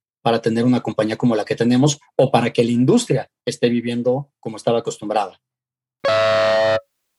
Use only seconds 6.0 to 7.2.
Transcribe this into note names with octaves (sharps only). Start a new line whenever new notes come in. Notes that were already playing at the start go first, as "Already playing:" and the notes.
C#5 E5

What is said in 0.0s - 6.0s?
para tener una compañía como la que tenemos o para que la industria esté viviendo como estaba acostumbrada.